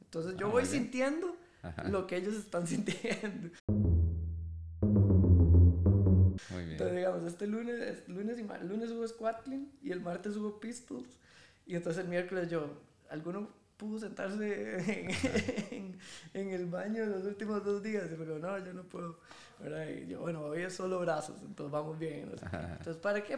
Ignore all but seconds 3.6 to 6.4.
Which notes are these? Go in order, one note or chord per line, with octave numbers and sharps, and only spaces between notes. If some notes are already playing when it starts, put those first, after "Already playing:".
G#2
E2
G#2
G2
F#2
F2
E2
F2
G2
F#2